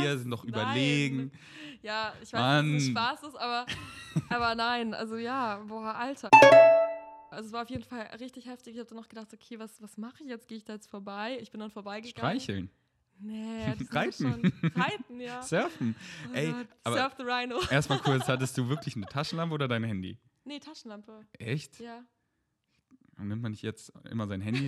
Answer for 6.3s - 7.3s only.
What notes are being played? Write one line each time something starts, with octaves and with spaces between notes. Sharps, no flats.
A5
C#5
E5